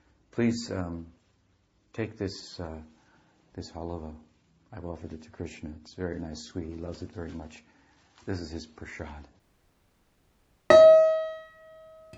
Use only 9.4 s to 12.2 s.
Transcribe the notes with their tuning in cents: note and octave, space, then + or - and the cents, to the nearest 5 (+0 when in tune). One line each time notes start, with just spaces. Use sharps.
D#5 +40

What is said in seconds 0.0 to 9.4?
please um, take this uh, this halava. I've offered it to Krishna. It's very nice, sweet. He loves it very much. This is his prasad.